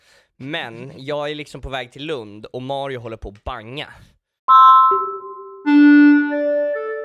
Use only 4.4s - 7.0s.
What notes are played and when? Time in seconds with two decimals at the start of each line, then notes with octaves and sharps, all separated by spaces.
4.48 C6 E6
4.91 G4
5.66 D4
6.31 D5
6.75 A4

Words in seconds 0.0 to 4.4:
Men jag är liksom på väg till Lund och Mario håller på att banga.